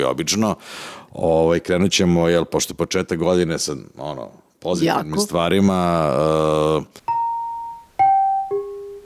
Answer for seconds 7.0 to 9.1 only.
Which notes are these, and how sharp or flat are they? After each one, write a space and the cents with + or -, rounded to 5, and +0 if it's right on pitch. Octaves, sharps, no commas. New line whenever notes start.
A#5 -10
G5 -10
G4 +45